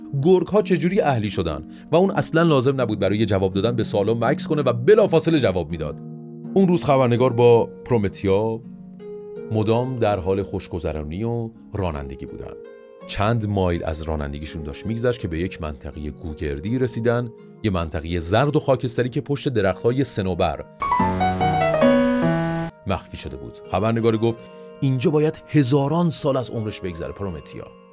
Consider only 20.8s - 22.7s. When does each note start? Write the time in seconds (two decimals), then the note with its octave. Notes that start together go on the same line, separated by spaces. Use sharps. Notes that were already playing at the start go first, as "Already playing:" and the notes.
20.82 C#6
20.91 B5
20.99 F#2 A5
21.20 F#5
21.41 D#3 F#5
21.53 F#5
21.61 E5
21.74 D#5
21.81 B3 C#5
22.22 E3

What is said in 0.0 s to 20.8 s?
گرگ ها چجوری اهلی شدن و اون اصلا لازم نبود برای جواب دادن به سوالو مکس کنه و بلافاصله جواب می‌داد. اون روز خبرنگار با پرومتیا مدام در حال خوشگذرانی و رانندگی بودن. چند مایل از رانندگیشون داشت میگذشت که به یک منطقه گوگردی رسیدن یه منطقه زرد و خاکستری که پشت درختهای صنوبر